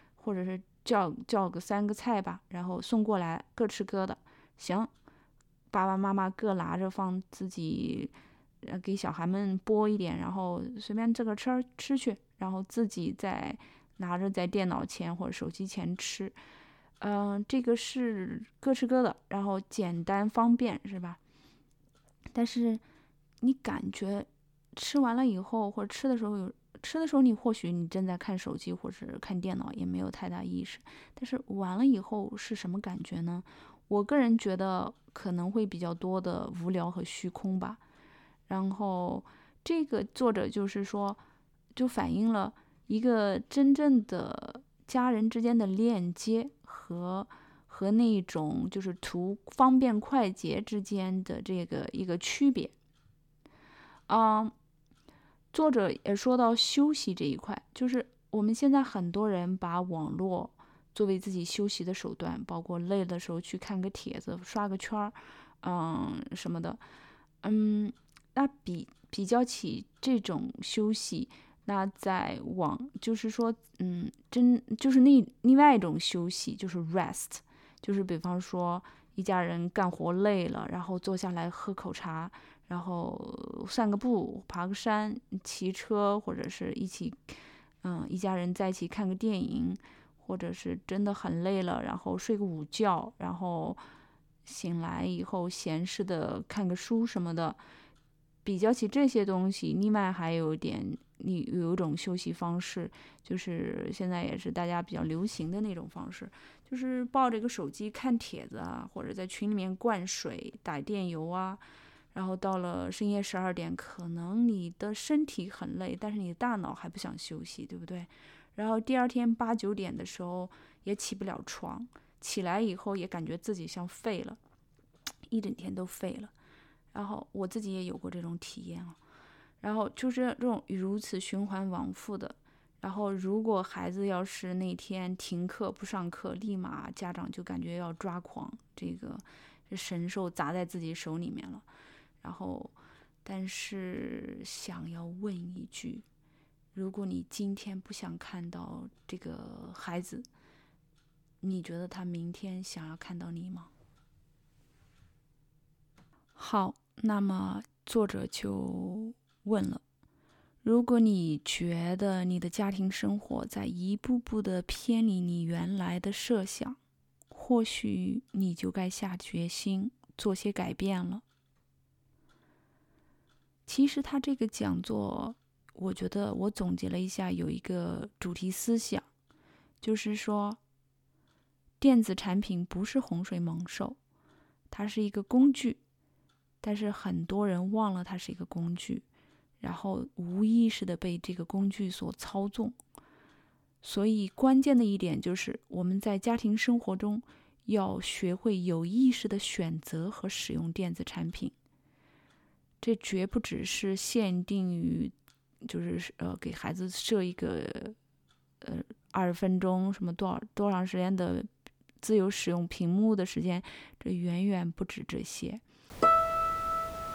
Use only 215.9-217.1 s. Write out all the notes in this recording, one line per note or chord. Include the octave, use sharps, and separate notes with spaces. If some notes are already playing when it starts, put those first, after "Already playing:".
E5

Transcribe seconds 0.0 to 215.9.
或者是。叫叫个三个菜吧，然后送过来，各吃各的。行，爸爸妈妈各拿着放自己，呃，给小孩们剥一点，然后随便自个吃吃去，然后自己再拿着在电脑前或者手机前吃。嗯，这个是各吃各的，然后简单方便，是吧？但是你感觉吃完了以后，或者吃的时候有。吃的时候，你或许你正在看手机或者看电脑，也没有太大意识。但是完了以后是什么感觉呢？我个人觉得可能会比较多的无聊和虚空吧。然后这个作者就是说，就反映了一个真正的家人之间的链接和和那种就是图方便快捷之间的这个一个区别。嗯。作者也说到休息这一块，就是我们现在很多人把网络作为自己休息的手段，包括累的时候去看个帖子、刷个圈儿，嗯什么的，嗯，那比比较起这种休息，那在网就是说，嗯，真就是那另外一种休息，就是 rest，就是比方说一家人干活累了，然后坐下来喝口茶。然后散个步，爬个山，骑车，或者是一起，嗯，一家人在一起看个电影，或者是真的很累了，然后睡个午觉，然后醒来以后闲适的看个书什么的。比较起这些东西，另外还有一点，你有一种休息方式，就是现在也是大家比较流行的那种方式，就是抱着个手机看帖子啊，或者在群里面灌水、打电游啊。然后到了深夜十二点，可能你的身体很累，但是你的大脑还不想休息，对不对？然后第二天八九点的时候也起不了床，起来以后也感觉自己像废了，一整天都废了。然后我自己也有过这种体验啊。然后就是这种如此循环往复的。然后如果孩子要是那天停课不上课，立马家长就感觉要抓狂，这个神兽砸在自己手里面了。然后，但是想要问一句：如果你今天不想看到这个孩子，你觉得他明天想要看到你吗？好，那么作者就问了：如果你觉得你的家庭生活在一步步的偏离你原来的设想，或许你就该下决心做些改变了。其实他这个讲座，我觉得我总结了一下，有一个主题思想，就是说，电子产品不是洪水猛兽，它是一个工具，但是很多人忘了它是一个工具，然后无意识的被这个工具所操纵。所以关键的一点就是我们在家庭生活中要学会有意识的选择和使用电子产品。这绝不只是限定于，就是呃给孩子设一个呃二十分钟什么多少多长时间的自由使用屏幕的时间，这远远不止这些，